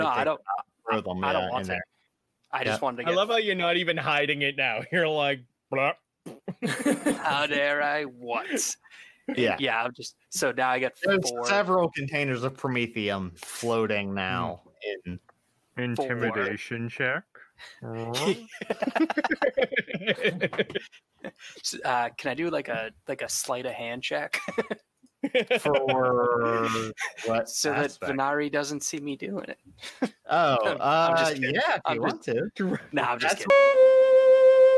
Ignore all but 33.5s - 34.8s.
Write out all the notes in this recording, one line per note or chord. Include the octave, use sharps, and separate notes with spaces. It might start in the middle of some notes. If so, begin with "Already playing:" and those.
Already playing: C#5
C5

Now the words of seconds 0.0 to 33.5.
Oh definitely. no, I don't. throw them. I don't want in to. there. I just Yeah. wanted to I get. love how you're not even hiding it now. You're like, blah. How dare I? What? Yeah. Yeah, I'm just so now I get There's four. several containers of Promethium floating now in. Intimidation check. Uh, can I do like a like a sleight of hand check For what? so that aspect? Venari doesn't see me doing it? Oh, I'm uh, just yeah, if I'm you want to. No, I'm just That's kidding.